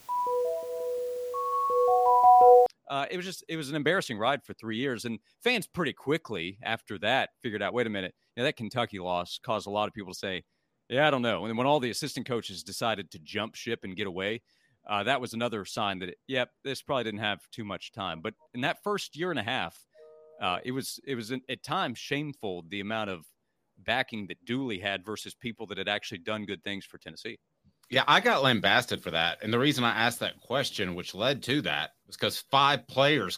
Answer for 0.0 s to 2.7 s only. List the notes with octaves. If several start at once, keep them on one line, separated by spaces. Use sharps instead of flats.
B5
B4
E5
B4
B4
B4
B4
C#6
C#6
B4
F#5
B5
F#5
B4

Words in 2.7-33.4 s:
uh, it was just, it was an embarrassing ride for three years. And fans pretty quickly after that figured out, wait a minute, you know, that Kentucky loss caused a lot of people to say, yeah, I don't know. And then when all the assistant coaches decided to jump ship and get away, uh, that was another sign that, it, yep, this probably didn't have too much time. But in that first year and a half, uh, it was it was at times shameful the amount of backing that Dooley had versus people that had actually done good things for Tennessee. Yeah, I got lambasted for that. And the reason I asked that question, which led to that, was because five players